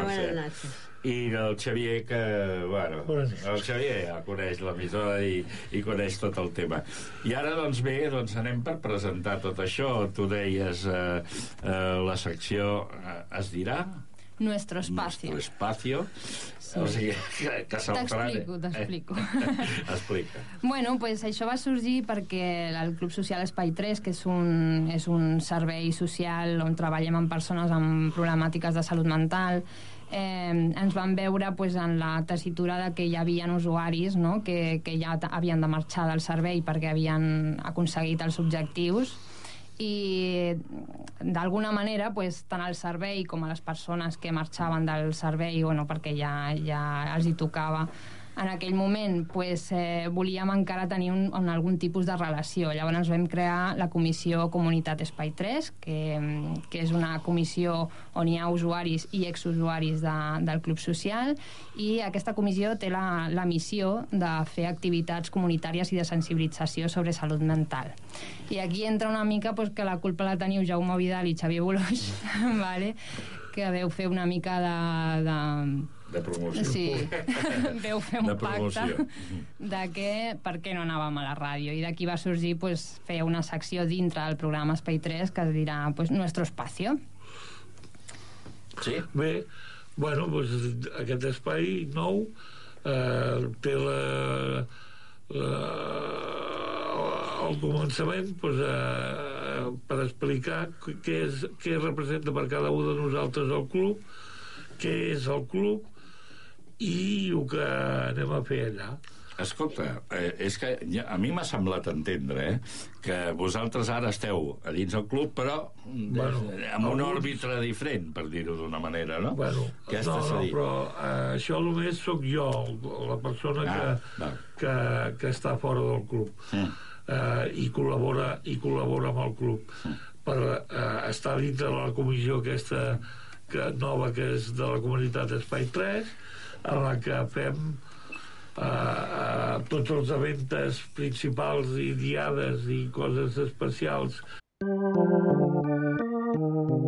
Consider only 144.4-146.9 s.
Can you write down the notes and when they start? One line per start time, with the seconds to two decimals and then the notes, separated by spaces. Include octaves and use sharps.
144.61 G3
144.95 F3
145.30 D3
145.64 D4
145.99 A#3
146.34 D#3
146.69 C3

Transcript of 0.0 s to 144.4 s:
Mercè? I el Xavier, que, bueno, el Xavier ja coneix l'emissora i, i coneix tot el tema. I ara, doncs bé, doncs anem per presentar tot això. Tu deies, eh, eh, la secció eh, es dirà? Nuestro espacio. Nuestro espacio. O sigui, que. T'explico, t'explico. Explica. Bueno, pues això va sorgir perquè el Club Social Espai 3, que és un, és un servei social on treballem amb persones amb problemàtiques de salut mental, eh, ens van veure pues, en la tessitura de que hi havia usuaris no? que, que ja havien de marxar del servei perquè havien aconseguit els objectius i d'alguna manera pues, tant el servei com a les persones que marxaven del servei bueno, perquè ja, ja els hi tocava en aquell moment pues, eh, volíem encara tenir un, un, algun tipus de relació. Llavors vam crear la comissió Comunitat Espai 3, que, que és una comissió on hi ha usuaris i exusuaris de, del Club Social, i aquesta comissió té la, la missió de fer activitats comunitàries i de sensibilització sobre salut mental. I aquí entra una mica pues, que la culpa la teniu Jaume Vidal i Xavier Bolós, vale? que veu fer una mica de, de, De promoció. Sí, veu fer un De promoció. pacte de que per què no anàvem a la ràdio i d'aquí va sorgir pues, fer una secció dintre del programa Espai 3 que es dirà pues, Nuestro Espacio Sí? Bé, bueno, doncs, aquest espai nou eh, té la, la, el començament doncs, eh, per explicar què, és, què representa per cada un de nosaltres el club, què és el club i el que anem a fer allà. Escolta, eh, és que ja- a mi m'ha semblat entendre eh, que vosaltres ara esteu a dins del club, però Bueno, bueno, amb un alguns- òrbita diferent, per dir-ho d'una manera, no? Bueno, Aquesta no, no, però eh, això només sóc jo, la persona Ah, que, que, que està fora del club Mm. eh, i, col·labora, i col·labora amb el club per eh, estar dintre de la comissió aquesta que, nova que és de la comunitat Espai 3 en la que fem eh, eh, tots els events principals i diades i coses especials